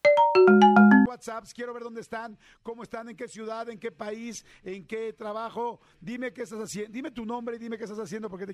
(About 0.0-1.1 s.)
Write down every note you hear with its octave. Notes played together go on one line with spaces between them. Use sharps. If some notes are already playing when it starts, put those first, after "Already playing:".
D5
A#5
F#4
G#3
G#5
G#3
C4